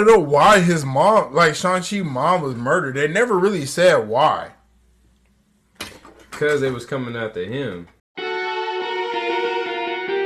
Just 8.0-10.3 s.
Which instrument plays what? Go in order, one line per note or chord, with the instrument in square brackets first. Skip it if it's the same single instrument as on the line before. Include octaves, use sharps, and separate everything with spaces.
[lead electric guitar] F#4 [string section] A4
[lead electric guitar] F#4 [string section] A#4
[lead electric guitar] F4
F#4
F#4
F4
F#4
G4